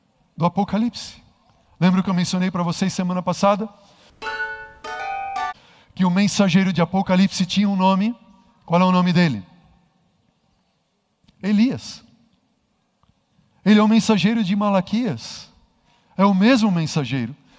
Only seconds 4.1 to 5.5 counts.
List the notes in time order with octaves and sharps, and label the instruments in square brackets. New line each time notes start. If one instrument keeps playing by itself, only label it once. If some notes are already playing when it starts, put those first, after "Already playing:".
[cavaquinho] A4 A5 [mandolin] C#5 E6 F#6
[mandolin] A4 [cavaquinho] D#5 F#5
[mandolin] B4 [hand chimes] G5 D7
[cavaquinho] G4 A5 D6 [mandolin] F#5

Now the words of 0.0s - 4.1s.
do Apocalipse. Lembra que eu mencionei para vocês semana passada